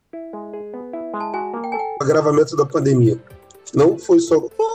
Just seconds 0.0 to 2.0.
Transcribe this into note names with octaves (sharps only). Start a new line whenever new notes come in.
E4
G#3
G#4
B3
E4
G#3
A5
F#4 G#5
A#3
G5
A4 G#5
G5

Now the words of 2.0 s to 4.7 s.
agravamento da pandemia. Não foi só por